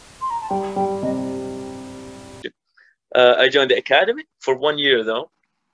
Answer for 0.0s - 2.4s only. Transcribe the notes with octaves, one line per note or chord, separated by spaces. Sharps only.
C6
A#5
A5
G3 G5
G3 G5
C3 D#5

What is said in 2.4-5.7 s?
you. Uh, I joined the academy for one year, though,